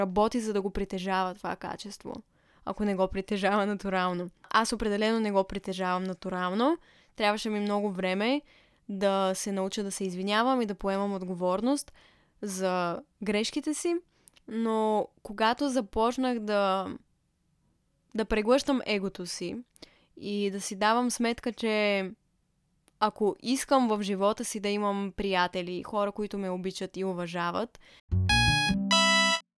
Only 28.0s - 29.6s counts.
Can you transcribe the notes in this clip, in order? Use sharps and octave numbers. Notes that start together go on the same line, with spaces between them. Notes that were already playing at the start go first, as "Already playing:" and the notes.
F#2
A#1 G#5
D3
G3 C4
E5 B5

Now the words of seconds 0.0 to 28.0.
работи, за да го притежава това качество. Ако не го притежава натурално. Аз определено не го притежавам натурално. Трябваше ми много време да се науча да се извинявам и да поемам отговорност за грешките си. Но когато започнах да, да преглъщам егото си и да си давам сметка, че ако искам в живота си да имам приятели, хора, които ме обичат и уважават,